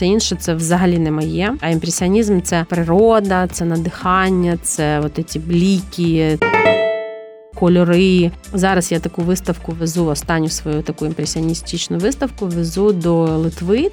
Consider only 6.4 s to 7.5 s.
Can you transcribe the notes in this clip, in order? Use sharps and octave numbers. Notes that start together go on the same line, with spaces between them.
A#4
A4
E5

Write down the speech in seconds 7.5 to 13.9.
кольори. Зараз я таку виставку везу. Останню свою таку імпресіоністичну виставку везу до Литви.